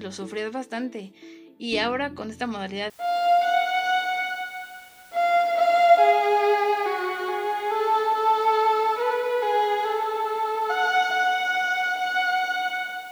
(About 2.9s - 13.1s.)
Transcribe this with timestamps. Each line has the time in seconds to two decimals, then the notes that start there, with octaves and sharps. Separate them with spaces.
3.01 F5
3.44 F#5
5.15 F5
5.58 F5
6.00 G#4
6.86 F#4
7.28 G#4
7.71 A4
8.14 A4
8.99 B4
9.42 G#4
9.85 A4
10.70 F#5
11.13 F#5
11.99 F#5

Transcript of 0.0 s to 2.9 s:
lo sufrías bastante. Y ahora con esta modalidad